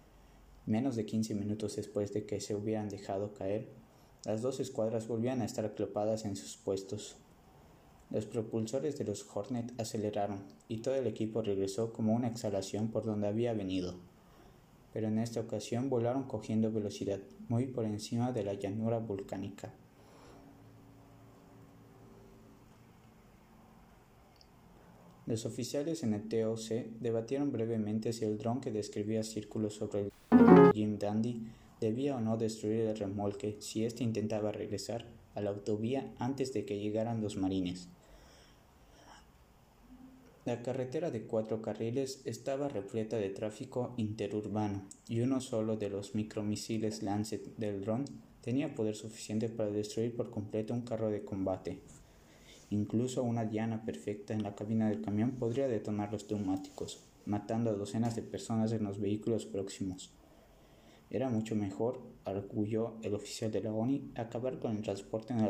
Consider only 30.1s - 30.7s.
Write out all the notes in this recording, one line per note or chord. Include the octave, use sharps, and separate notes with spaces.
F2 B3
A#3
C#3 F3 F#4 G#4